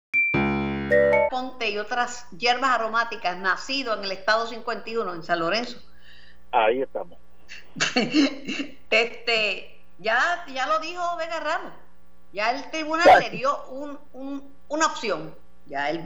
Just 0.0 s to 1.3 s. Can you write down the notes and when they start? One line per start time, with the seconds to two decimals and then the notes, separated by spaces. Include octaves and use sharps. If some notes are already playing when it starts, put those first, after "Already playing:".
0.14 D7
0.34 C#2
0.90 B4 D5 A#6 B6
1.12 D#5 A5 C#7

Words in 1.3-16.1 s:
Ponte y otras hierbas aromáticas nacido en el estado 51, en San Lorenzo. Ahí estamos. este, ya, ya lo dijo Vega Ramos. Ya el tribunal le dio un, un, una opción. Ya él